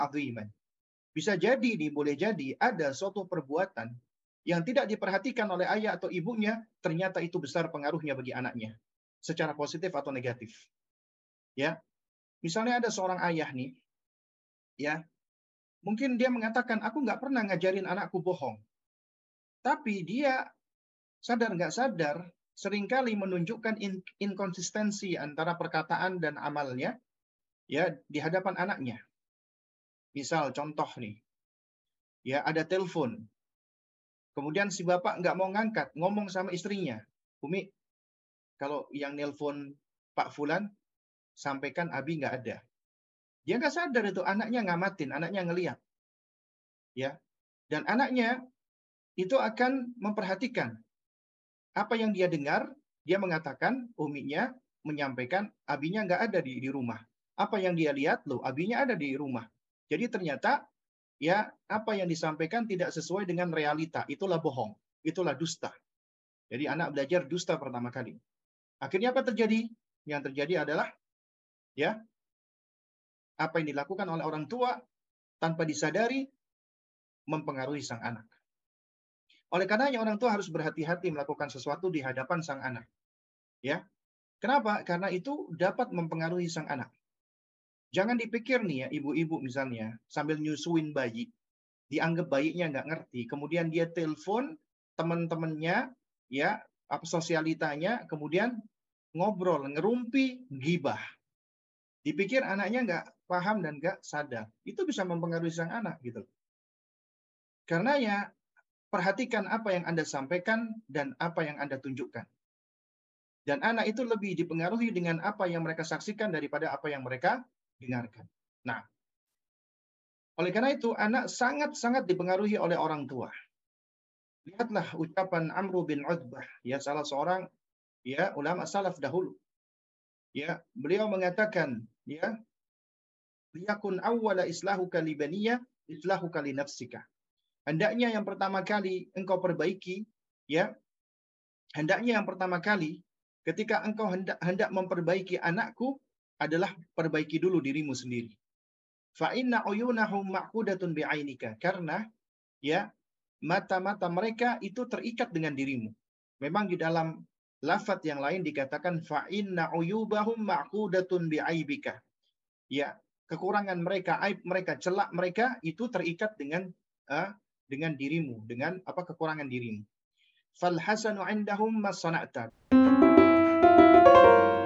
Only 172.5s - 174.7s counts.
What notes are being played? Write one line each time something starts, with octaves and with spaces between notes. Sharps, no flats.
C4
C#4
E4
E4
F4
E4
F4
C#5
C5
A#4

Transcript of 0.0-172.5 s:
aziman. Bisa jadi nih, boleh jadi ada suatu perbuatan yang tidak diperhatikan oleh ayah atau ibunya, ternyata itu besar pengaruhnya bagi anaknya. Secara positif atau negatif. Ya, misalnya ada seorang ayah nih, ya, mungkin dia mengatakan aku nggak pernah ngajarin anakku bohong, tapi dia sadar nggak sadar sering kali menunjukkan in inkonsistensi antara perkataan dan amalnya, ya, di hadapan anaknya. Misal contoh nih, ya ada telepon, kemudian si bapak nggak mau ngangkat, ngomong sama istrinya, Umi, kalau yang nelpon Pak Fulan, sampaikan Abi nggak ada. Dia nggak sadar itu anaknya ngamatin, anaknya ngeliat. Ya, dan anaknya itu akan memperhatikan apa yang dia dengar. Dia mengatakan uminya menyampaikan abinya nggak ada di, di rumah. Apa yang dia lihat loh, abinya ada di rumah. Jadi ternyata ya apa yang disampaikan tidak sesuai dengan realita. Itulah bohong, itulah dusta. Jadi anak belajar dusta pertama kali. Akhirnya apa terjadi? Yang terjadi adalah ya apa yang dilakukan oleh orang tua tanpa disadari mempengaruhi sang anak. Oleh karenanya orang tua harus berhati-hati melakukan sesuatu di hadapan sang anak. Ya. Kenapa? Karena itu dapat mempengaruhi sang anak. Jangan dipikir nih ya ibu-ibu misalnya sambil nyusuin bayi, dianggap bayinya nggak ngerti, kemudian dia telepon teman-temannya, ya apa sosialitanya, kemudian ngobrol, ngerumpi, gibah. Dipikir anaknya nggak paham dan nggak sadar. Itu bisa mempengaruhi sang anak gitu. Karena ya perhatikan apa yang Anda sampaikan dan apa yang Anda tunjukkan. Dan anak itu lebih dipengaruhi dengan apa yang mereka saksikan daripada apa yang mereka dengarkan. Nah, oleh karena itu anak sangat-sangat dipengaruhi oleh orang tua. Lihatlah ucapan Amr bin Utbah, ya salah seorang ya ulama salaf dahulu ya beliau mengatakan ya liyakun awwala islahuka li baniyya islahuka li nafsika hendaknya yang pertama kali engkau perbaiki ya hendaknya yang pertama kali ketika engkau hendak hendak memperbaiki anakku adalah perbaiki dulu dirimu sendiri fa inna uyunahum maqudatun bi'ainika karena ya mata-mata mereka itu terikat dengan dirimu memang di dalam lafat yang lain dikatakan fa inna uyubahum ma'qudatun bi'aibika. Ya, kekurangan mereka, aib mereka, celak mereka itu terikat dengan uh, dengan dirimu, dengan apa kekurangan dirimu. Fal hasanu indahum masana'ta.